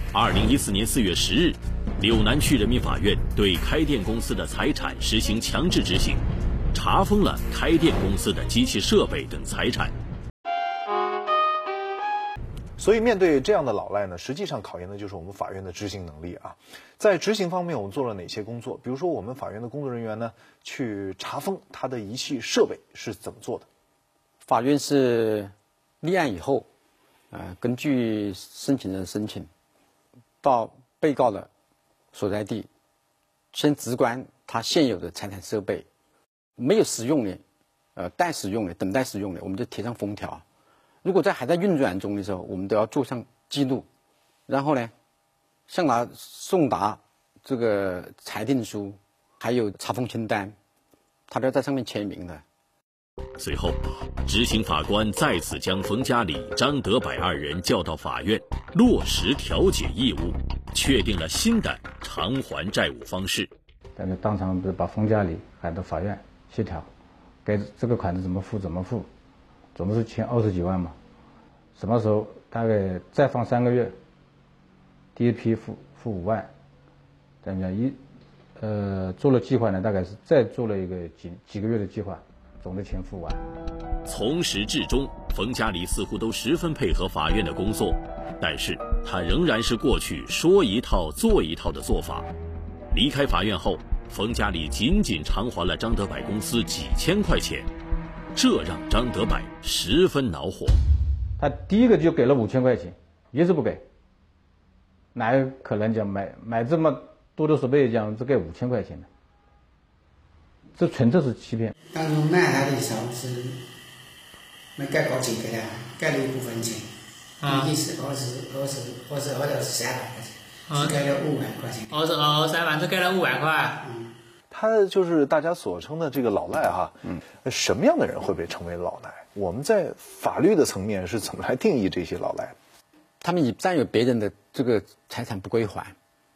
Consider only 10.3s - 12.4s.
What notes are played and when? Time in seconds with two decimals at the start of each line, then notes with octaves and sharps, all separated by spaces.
10.45 F5 G5
10.88 G#3 F#4
11.27 D#5
11.66 G4
12.00 G#5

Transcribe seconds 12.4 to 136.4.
所以，面对这样的老赖呢，实际上考验的就是我们法院的执行能力啊。在执行方面，我们做了哪些工作？比如说，我们法院的工作人员呢，去查封他的仪器设备是怎么做的？法院是立案以后，呃，根据申请人申请，到被告的所在地，先直观他现有的财产设备，没有使用的，呃，待使用的、等待使用的，我们就贴上封条。如果在还在运转中的时候，我们都要做上记录，然后呢，向他送达这个裁定书，还有查封清单，他都要在上面签名的。随后，执行法官再次将冯家礼、张德柏二人叫到法院，落实调解义务，确定了新的偿还债务方式。咱们当场把冯家礼喊到法院协调，该这个款子怎么付怎么付。总共是欠二十几万嘛，什么时候大概再放三个月，第一批付付五万，咱们讲一，呃，做了计划呢，大概是再做了一个几几个月的计划，总的钱付完。从始至终，冯家里似乎都十分配合法院的工作，但是他仍然是过去说一套做一套的做法。离开法院后，冯家里仅仅偿还了张德柏公司几千块钱。这让张德柏十分恼火。他第一个就给了五千块钱，一直不给。哪有可能讲买买这么多的设备讲只给五千块钱的？这纯粹是欺骗。当初卖他的时候是没盖高钱给他，盖了一部分钱，一是二十二十二十二十三百块钱，只盖了五万块钱。二十二三万只盖了五万块。他就是大家所称的这个老赖哈，嗯，什么样的人会被称为老赖？我们在法律的层面是怎么来定义这些老赖？他们以占有别人的这个财产不归还，